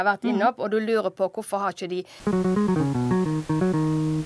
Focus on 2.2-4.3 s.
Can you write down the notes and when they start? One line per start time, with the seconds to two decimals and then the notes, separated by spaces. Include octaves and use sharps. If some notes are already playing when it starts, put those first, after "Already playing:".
2.27 G#3
2.33 F#3
2.44 F#3
2.56 G#3
2.68 F#3
2.76 D#3
2.80 C#3
2.94 B2
3.11 F#3
3.26 D#3
3.49 D#3
3.61 F#3
3.74 D#3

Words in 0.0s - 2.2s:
har vært mm. inne opp, og du lurer på hvorfor har ikke de